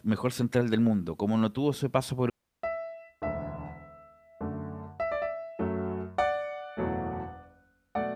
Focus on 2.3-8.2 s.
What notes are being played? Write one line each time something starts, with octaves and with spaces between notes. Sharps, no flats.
E5
E1 D2 D3 E5
F#2 D3 A3
E5
D5
E5
F#2 F#3 A3
D5 F#5
F#1 E2 B2 F#3 A3
B2 F#3 A3 D5 F#5